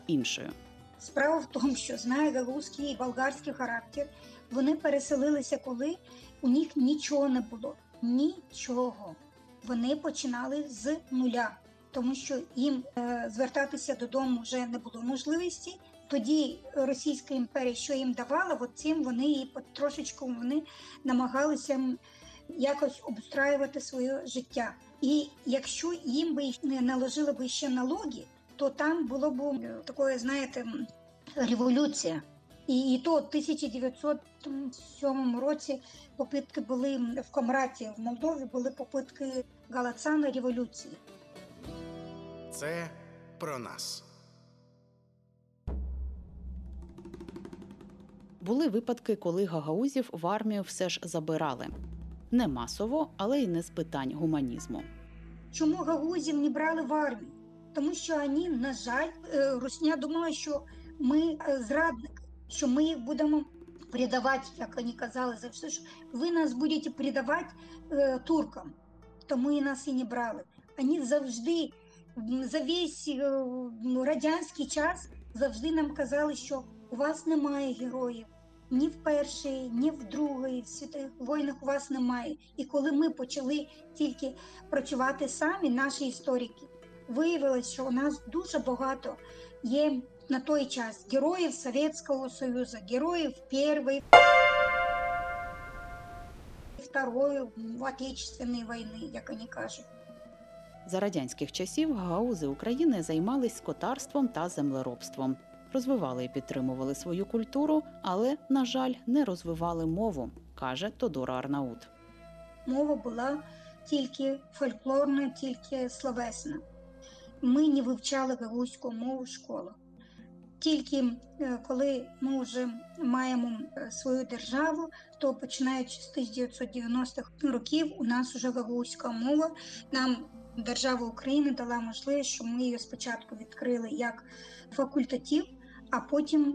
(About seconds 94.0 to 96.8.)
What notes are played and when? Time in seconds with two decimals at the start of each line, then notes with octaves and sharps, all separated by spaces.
94.13 C5 D5 F5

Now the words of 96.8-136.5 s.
Второї Отечественної війни, як вони кажуть. За радянських часів гаузи України займались скотарством та землеробством, розвивали і підтримували свою культуру, але, на жаль, не розвивали мову, каже Тодора Арнаут. Мова була тільки фольклорна, тільки словесна. Ми не вивчали галузьку мову в школах. Тільки е, коли ми вже маємо е, свою державу, то починаючи з 1990-х років, у нас вже гагаузька мова. Нам держава України дала можливість, що ми її спочатку відкрили як факультатив, а потім